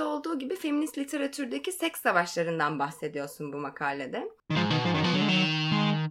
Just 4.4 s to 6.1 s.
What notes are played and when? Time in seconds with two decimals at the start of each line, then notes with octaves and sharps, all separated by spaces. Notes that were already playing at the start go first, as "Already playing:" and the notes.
4.50 D#3
4.56 G#2 F3
4.70 B2 D#3
4.85 G#2 F3
4.94 F#2 D#3
5.04 B2 F3
5.14 D3 F#3
5.21 G#3
5.28 D#3 F#3
5.72 G#3